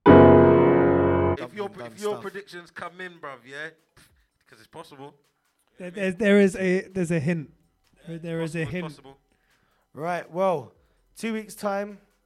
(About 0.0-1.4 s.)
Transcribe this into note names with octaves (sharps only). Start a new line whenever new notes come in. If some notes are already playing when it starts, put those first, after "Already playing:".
F#1 F#2 F3 B3 G#4 B4